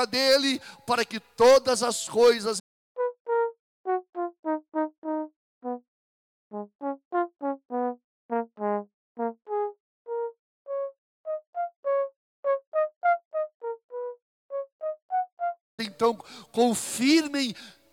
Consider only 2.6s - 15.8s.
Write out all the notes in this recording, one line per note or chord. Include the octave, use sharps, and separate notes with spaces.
B4
A#4
F#4
F4
D#4
D#4
D#4
B3
G#3
C#4
F4
C#4
B3
A#3
G#3
A#3
G#4
A#4
C#5
D#5
F5
C#5
C#5
D#5
F5
D#5
A#4
B4
C#5
D#5
F#5
F5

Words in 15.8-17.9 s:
então confirmem